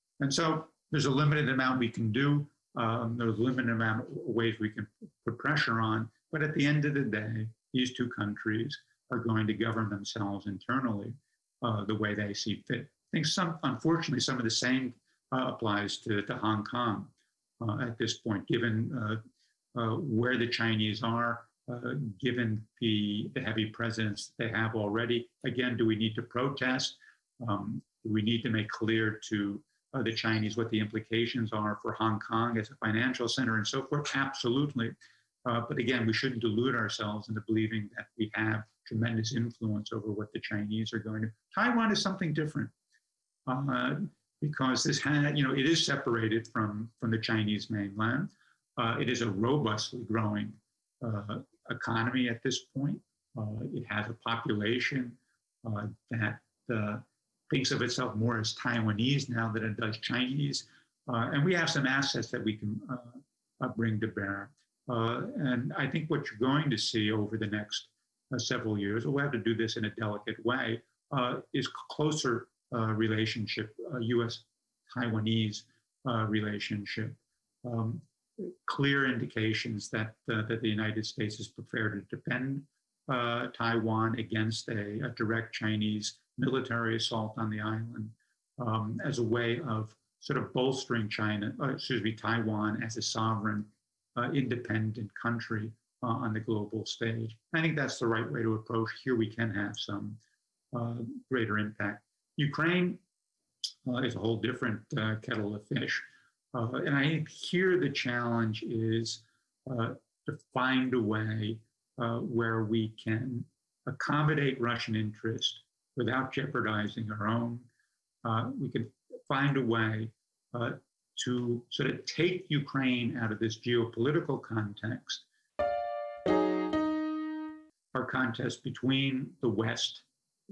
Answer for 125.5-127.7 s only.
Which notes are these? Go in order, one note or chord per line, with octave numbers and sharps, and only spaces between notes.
D5 F5
F#3 D#4 G#4
D#4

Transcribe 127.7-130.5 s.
our contest between the West